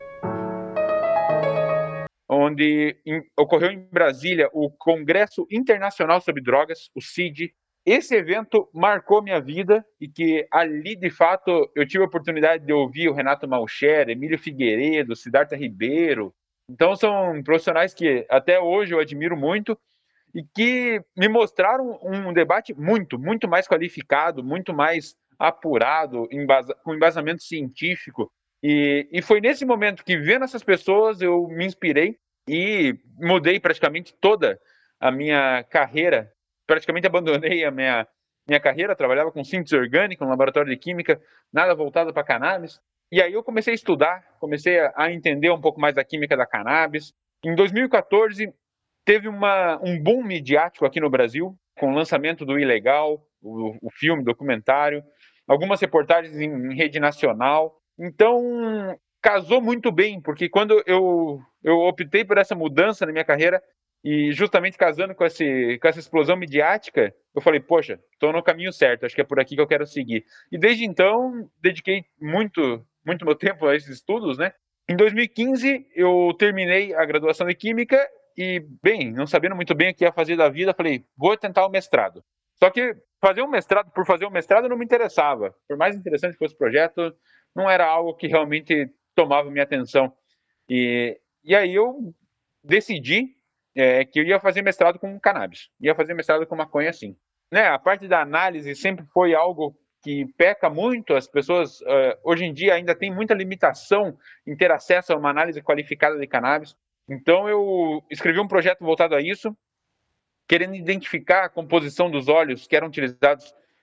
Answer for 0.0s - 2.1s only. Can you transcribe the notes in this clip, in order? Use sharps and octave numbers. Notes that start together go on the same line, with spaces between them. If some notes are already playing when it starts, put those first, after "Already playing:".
Already playing: C#5
A2 F#3 A3
D#5
D#5
E5
G#5
D#3 A3 D#5
C#5
D#5
D#5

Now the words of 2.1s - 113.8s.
onde em, ocorreu em Brasília o Congresso Internacional sobre Drogas, o CID. Esse evento marcou minha vida e que ali, de fato, eu tive a oportunidade de ouvir o Renato Malcher, Emílio Figueiredo, Siddhartha Ribeiro. Então, são profissionais que até hoje eu admiro muito e que me mostraram um debate muito, muito mais qualificado, muito mais apurado, com embasamento científico, e, e foi nesse momento que, vendo essas pessoas, eu me inspirei e mudei praticamente toda a minha carreira. Praticamente abandonei a minha, minha carreira, trabalhava com síntese orgânica, um laboratório de química, nada voltado para cannabis. E aí eu comecei a estudar, comecei a entender um pouco mais da química da cannabis. Em 2014, teve uma, um boom midiático aqui no Brasil, com o lançamento do Ilegal, o, o filme, documentário, algumas reportagens em, em rede nacional. Então, casou muito bem, porque quando eu, eu optei por essa mudança na minha carreira, e justamente casando com, esse, com essa explosão midiática, eu falei, poxa, estou no caminho certo, acho que é por aqui que eu quero seguir. E desde então, dediquei muito, muito meu tempo a esses estudos, né? Em 2015, eu terminei a graduação de Química e, bem, não sabendo muito bem o que ia fazer da vida, falei, vou tentar o mestrado. Só que fazer um mestrado por fazer um mestrado não me interessava. Por mais interessante que fosse o projeto, não era algo que realmente tomava minha atenção. E, e aí eu decidi é, que eu ia fazer mestrado com cannabis. Ia fazer mestrado com maconha, sim. Né, a parte da análise sempre foi algo que peca muito, as pessoas uh, hoje em dia ainda tem muita limitação em ter acesso a uma análise qualificada de cannabis. Então eu escrevi um projeto voltado a isso, querendo identificar a composição dos óleos que eram utilizados